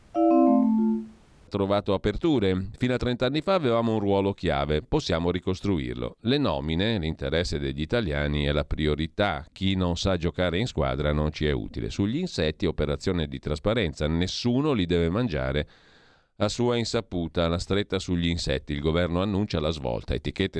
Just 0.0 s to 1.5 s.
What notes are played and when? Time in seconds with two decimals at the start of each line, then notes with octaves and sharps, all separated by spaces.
0.15 E4 D5 F5
0.31 C4
0.47 A3
0.63 A3
0.78 F4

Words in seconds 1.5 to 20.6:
trovato aperture. Fino a 30 anni fa avevamo un ruolo chiave, possiamo ricostruirlo. Le nomine, l'interesse degli italiani è la priorità. Chi non sa giocare in squadra non ci è utile. Sugli insetti, operazione di trasparenza, nessuno li deve mangiare a sua insaputa, la stretta sugli insetti. Il governo annuncia la svolta, etichette